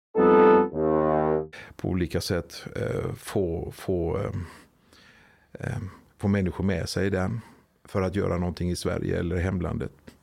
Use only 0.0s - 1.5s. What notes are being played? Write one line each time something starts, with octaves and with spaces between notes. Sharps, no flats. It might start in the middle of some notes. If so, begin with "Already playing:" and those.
F2 G3 B3 D#4 A4
D#2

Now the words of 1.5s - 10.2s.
på olika sätt eh, få, få eh, eh, få människor med sig i den för att göra någonting i Sverige eller hemlandet,